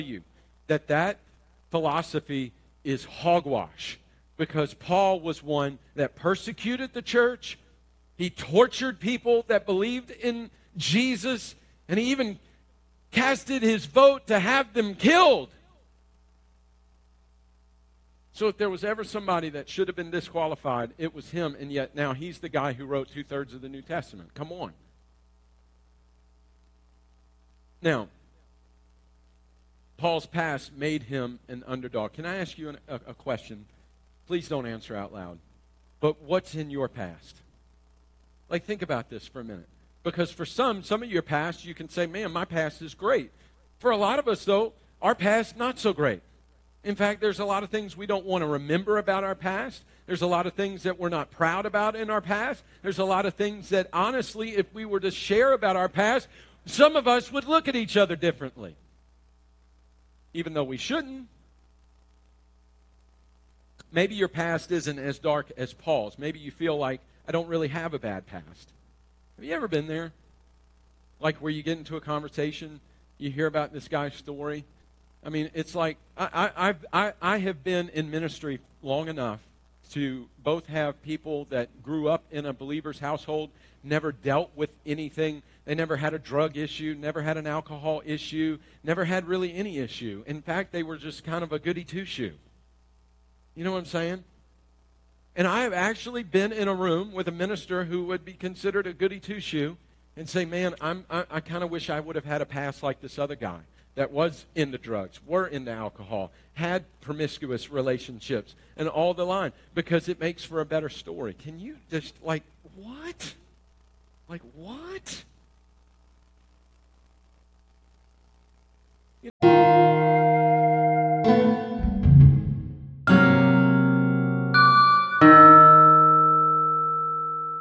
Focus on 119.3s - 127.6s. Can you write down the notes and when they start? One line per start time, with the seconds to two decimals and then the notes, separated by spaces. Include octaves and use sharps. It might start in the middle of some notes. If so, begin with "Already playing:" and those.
119.42 D#3 F4 F5
121.24 A3 B3
121.79 G3 A#3
122.03 E2 C#3
122.20 D2 G#2
123.07 C3 F#3 A#3 F6
124.54 D6 F#6
125.21 D#3 E6